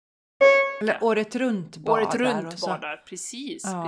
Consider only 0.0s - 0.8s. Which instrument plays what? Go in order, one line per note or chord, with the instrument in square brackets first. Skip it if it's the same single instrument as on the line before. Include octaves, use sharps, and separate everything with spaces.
[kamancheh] C#5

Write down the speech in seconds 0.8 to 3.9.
Eller året runt badar. Året runt badar, precis, ja.